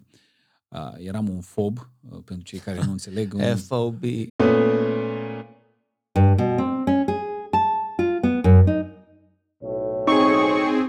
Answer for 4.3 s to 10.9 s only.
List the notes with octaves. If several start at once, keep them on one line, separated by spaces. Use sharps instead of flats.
A#2 A3 B3 C#4
G2
B2
C4
C#4
G#4
A5
F4
B3
F#2
D#4
B1 A2 C#5
C4 D#4 G#4 C#6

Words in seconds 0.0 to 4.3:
Uh, eram un fob, uh, pentru cei care nu înțeleg. Un, FOB.